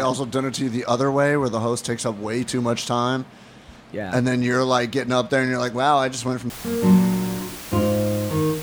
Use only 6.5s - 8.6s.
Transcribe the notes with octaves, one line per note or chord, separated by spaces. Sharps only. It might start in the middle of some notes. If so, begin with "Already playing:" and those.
A#3
A#2 F#3 D4
G#2 F4
D#3